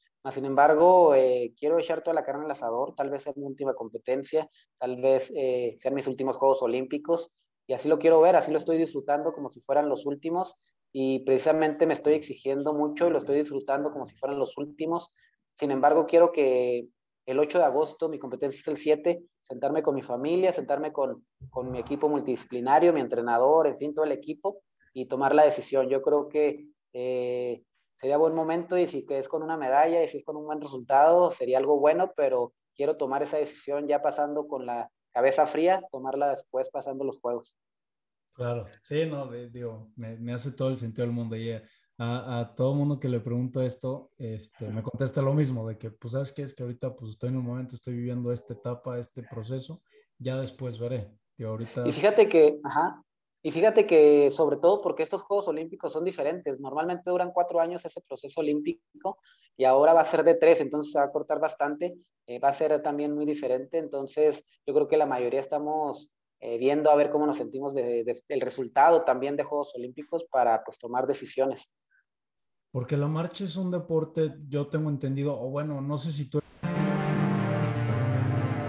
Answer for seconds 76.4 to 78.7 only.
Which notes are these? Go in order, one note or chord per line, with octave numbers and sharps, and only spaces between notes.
D3 F3
D#3 G3
D3 F3
A#2
A#2 D3
A#2 D3
A#2 D3
G#2 C3
G#2
A#2